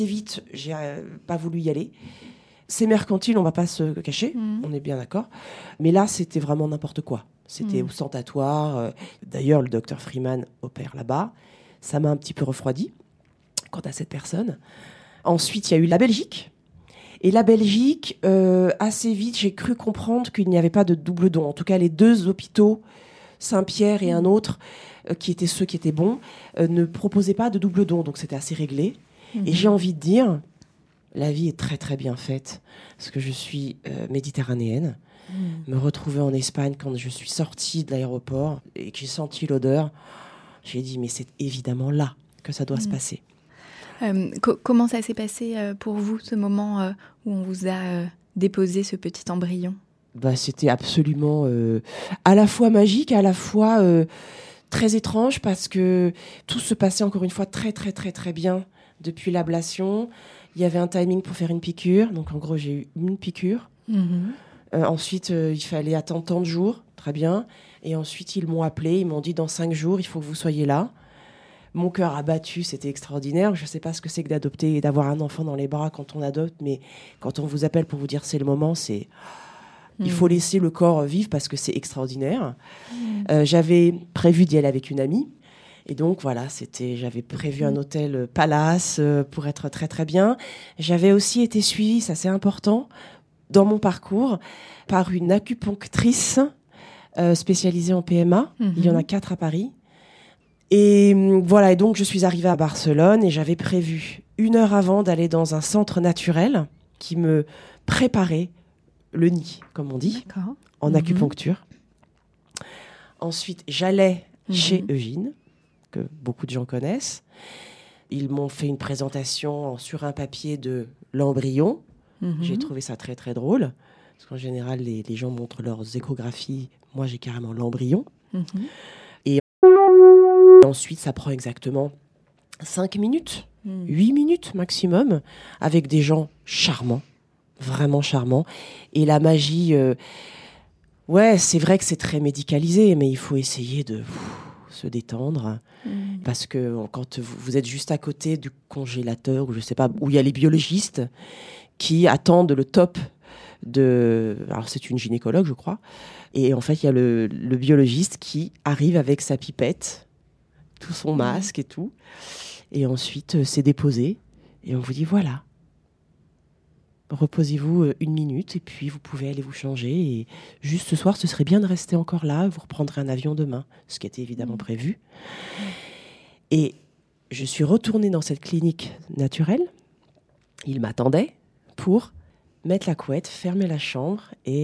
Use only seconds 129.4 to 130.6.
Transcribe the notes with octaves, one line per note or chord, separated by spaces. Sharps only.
F#4
G4
F#4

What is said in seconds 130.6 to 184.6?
ensuite, ça prend exactement 5 minutes, 8 hmm. minutes maximum, avec des gens charmants, vraiment charmants. Et la magie, euh, ouais, c'est vrai que c'est très médicalisé, mais il faut essayer de se détendre. Hmm. Parce que quand vous, êtes juste à côté du congélateur, ou je sais pas, où il y a les biologistes qui attendent le top de. Alors, c'est une gynécologue, je crois. Et en fait, il y a le biologiste qui arrive avec sa pipette tout son masque et tout. Et ensuite, euh, c'est déposé. Et on vous dit voilà. Reposez-vous euh, une minute et puis vous pouvez aller vous changer. Et juste ce soir, ce serait bien de rester encore là. Vous reprendrez un avion demain, ce qui était évidemment mmh. prévu. Et je suis retournée dans cette clinique naturelle. Il m'attendait pour mettre la couette, fermer la chambre et